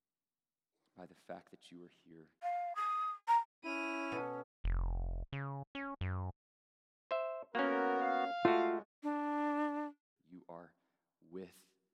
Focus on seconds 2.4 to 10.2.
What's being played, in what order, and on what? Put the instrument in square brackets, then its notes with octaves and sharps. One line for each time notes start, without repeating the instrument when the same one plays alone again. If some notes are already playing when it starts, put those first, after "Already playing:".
[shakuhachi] F5
D#6
A#5
[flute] C#4 [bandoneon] E4 [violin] D#7 F7
[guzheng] B2 B3 A4
[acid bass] F1
C#3
C#4
F#2
[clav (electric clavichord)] C5 E5
[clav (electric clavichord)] A#3 C#4 [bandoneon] B3 F#4 [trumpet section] A#4
[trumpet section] F5
[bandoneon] G#3 [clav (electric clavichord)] A3 F#4 [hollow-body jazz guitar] F4
[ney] D4